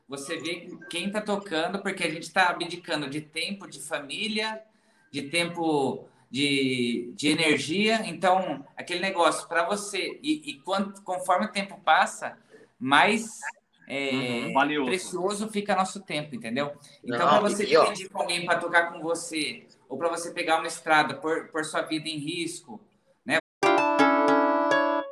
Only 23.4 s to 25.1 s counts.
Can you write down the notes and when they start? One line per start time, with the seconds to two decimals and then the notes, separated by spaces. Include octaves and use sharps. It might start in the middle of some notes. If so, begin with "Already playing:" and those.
23.63 D4 E4 F4 G4
23.78 A5
23.99 C#4 A4
24.28 C#4
24.71 C#5